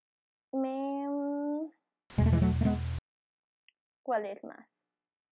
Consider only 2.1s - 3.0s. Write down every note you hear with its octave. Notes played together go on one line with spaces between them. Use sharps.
E2 B2 G#3
A3
E3 G#3
F#3 A3
A3
G#3 B3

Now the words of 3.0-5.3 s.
¿Cuál es más?